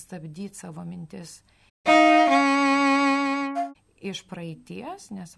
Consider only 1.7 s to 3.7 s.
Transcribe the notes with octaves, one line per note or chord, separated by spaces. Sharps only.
D#4 F5
C#4
F5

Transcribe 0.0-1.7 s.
stabdyti savo mintis